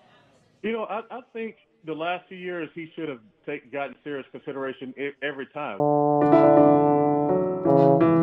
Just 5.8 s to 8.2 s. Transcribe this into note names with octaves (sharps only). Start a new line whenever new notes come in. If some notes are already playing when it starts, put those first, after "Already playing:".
Already playing: D3
D4
E4
D4
D4
F#3
C#3 E3
E3